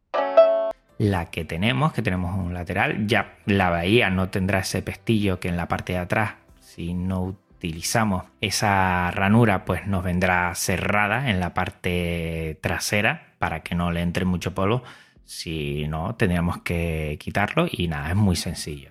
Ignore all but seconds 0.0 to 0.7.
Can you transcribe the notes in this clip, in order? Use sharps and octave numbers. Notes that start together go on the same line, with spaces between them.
F#3 A3 C#4 D5
E5